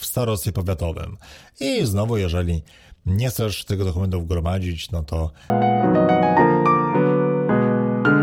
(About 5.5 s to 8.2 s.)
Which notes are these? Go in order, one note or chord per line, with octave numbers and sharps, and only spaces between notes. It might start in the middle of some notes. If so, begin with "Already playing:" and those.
Already playing: A#2 G#3 B3 F5 F#5
F#5
F2 D#3 F#3 B3
D#5
F#5
G#5
D3 F3 A#3 A#5
D6
D3 F#3 B3
B2 G#3 B3
D3 G#3 F6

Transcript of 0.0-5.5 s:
w starostwie powiatowym. I znowu, jeżeli nie chcesz tego dokumentów gromadzić, no to